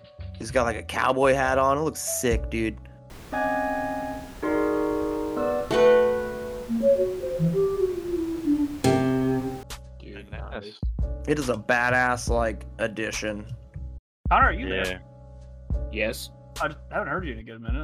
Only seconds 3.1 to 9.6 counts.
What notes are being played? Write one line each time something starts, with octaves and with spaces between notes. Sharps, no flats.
C4 C#4 D#5 F#5 G#5 G#6
D#4 F#4 G#4 A#4 D5 C6
B3 B4 D5 E6
A3 F#4 B4
A#3
C#5
F#4
C5
E3
G4
F#4
F4
E4
D4
C3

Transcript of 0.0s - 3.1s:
He's got like a cowboy hat on. It looks sick, dude.